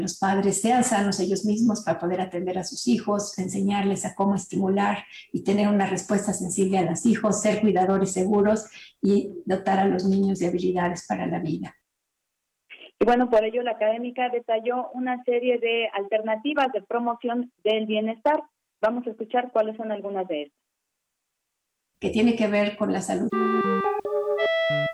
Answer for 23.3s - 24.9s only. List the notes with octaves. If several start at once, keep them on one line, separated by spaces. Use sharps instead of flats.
A3 F#4 G4
G3 A#4
G#4 G5 G#5
G#4 D5
E5
D3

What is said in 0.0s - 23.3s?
los padres sean sanos ellos mismos para poder atender a sus hijos, enseñarles a cómo estimular y tener una respuesta sensible a los hijos, ser cuidadores seguros y dotar a los niños de habilidades para la vida. Y bueno, por ello la académica detalló una serie de alternativas de promoción del bienestar. Vamos a escuchar cuáles son algunas de estas que tiene que ver con la salud